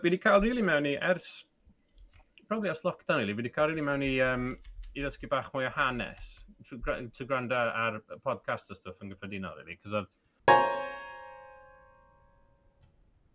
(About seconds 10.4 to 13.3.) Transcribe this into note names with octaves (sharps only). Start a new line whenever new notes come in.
C5 C#5 G#5 A#5